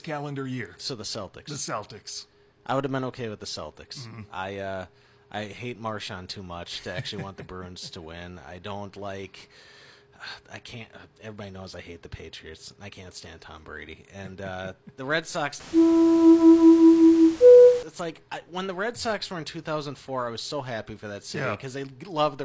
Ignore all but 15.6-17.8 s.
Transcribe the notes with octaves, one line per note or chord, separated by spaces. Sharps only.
E4
B4